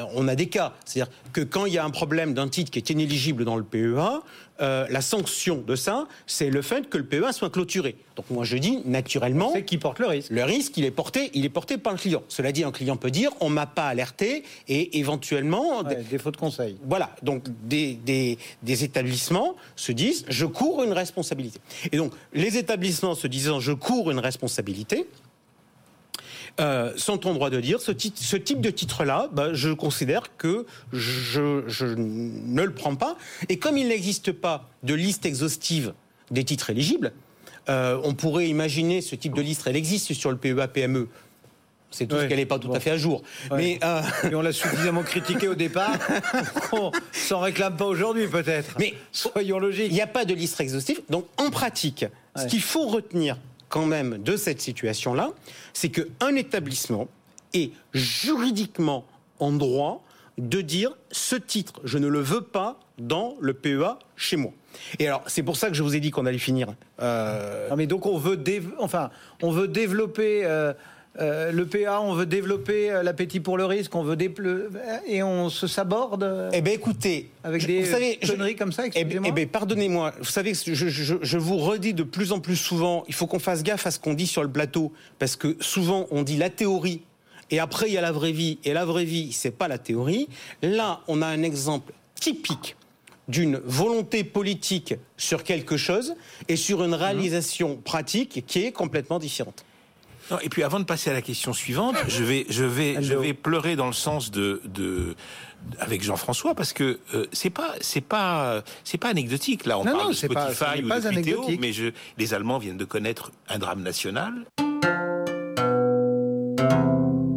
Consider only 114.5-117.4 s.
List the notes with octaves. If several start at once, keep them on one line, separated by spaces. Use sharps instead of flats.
D4
F3
D5
B2
C3
E2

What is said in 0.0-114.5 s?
on a des cas. C'est-à-dire que quand il y a un problème d'un titre qui est inéligible dans le PEA, euh, la sanction de ça, c'est le fait que le PEA soit clôturé. Donc moi je dis naturellement, c'est qui porte le risque. Le risque, il est porté, il est porté par le client. Cela dit, un client peut dire, on m'a pas alerté et éventuellement défaut de conseil. Voilà, donc des, des, des établissements se disent, je cours une responsabilité. Et donc les établissements se disant, je cours une responsabilité. Euh, sont en droit de dire ce, titre, ce type de titre-là, bah, je considère que je, je ne le prends pas. Et comme il n'existe pas de liste exhaustive des titres éligibles, euh, on pourrait imaginer ce type de liste, elle existe sur le PEA PME. C'est tout ce qu'elle n'est pas tout à fait à jour. Mais euh... Et on l'a suffisamment critiqué au départ. on s'en réclame pas aujourd'hui peut-être. Mais soyons logiques. Il n'y a pas de liste exhaustive. Donc en pratique, ouais. ce qu'il faut retenir quand même de cette situation-là, c'est qu'un établissement est juridiquement en droit de dire ce titre, je ne le veux pas dans le PEA chez moi. Et alors, c'est pour ça que je vous ai dit qu'on allait finir. Euh... Non, mais donc on veut, enfin, on veut développer. Euh... Euh, le PA, on veut développer euh, l'appétit pour le risque, on veut déple... et on se saborde. Eh ben écoutez, avec des vous savez, conneries je... comme ça. Eh ben, eh ben pardonnez-moi. Vous savez, je, je, je, vous redis de plus en plus souvent, il faut qu'on fasse gaffe à ce qu'on dit sur le plateau, parce que souvent on dit la théorie. Et après, il y a la vraie vie. Et la vraie vie, c'est pas la théorie. Là, on a un exemple typique d'une volonté politique sur quelque chose et sur une réalisation pratique qui est complètement différente. Non, et puis avant de passer à la question suivante, je vais, je vais, je vais pleurer dans le sens de, de avec Jean-François parce que euh, c'est pas, c'est pas, c'est pas anecdotique. Là, on non, parle non, de Spotify pas, ou pas de vidéo, mais je, les Allemands viennent de connaître un drame national.